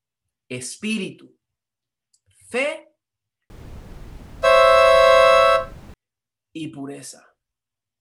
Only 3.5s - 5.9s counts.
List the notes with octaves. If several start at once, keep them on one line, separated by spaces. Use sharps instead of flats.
C5 C#5 E5 E6